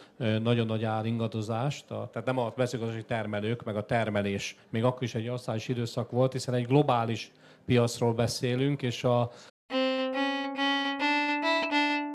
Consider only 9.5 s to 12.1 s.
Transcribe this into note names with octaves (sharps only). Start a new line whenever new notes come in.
C4
C#4
C#4
D4
E4
D4